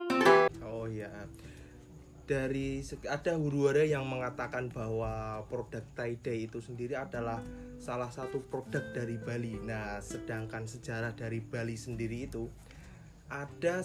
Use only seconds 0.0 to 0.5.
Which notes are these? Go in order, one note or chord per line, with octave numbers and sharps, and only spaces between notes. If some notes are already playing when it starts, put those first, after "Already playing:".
Already playing: F4
C4
A4
E3 G4 B4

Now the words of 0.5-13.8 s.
Oh ya. Dari ada huru-hara yang mengatakan bahwa produk tie-dye itu sendiri adalah salah satu produk dari Bali. Nah, sedangkan sejarah dari Bali sendiri itu ada